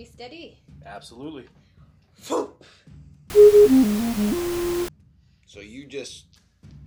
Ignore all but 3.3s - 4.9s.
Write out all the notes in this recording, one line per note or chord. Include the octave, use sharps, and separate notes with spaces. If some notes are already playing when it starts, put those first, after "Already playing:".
G#4
G#4
C4
G#3
A#3
G#3
F4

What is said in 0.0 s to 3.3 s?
steady? Absolutely. Foop!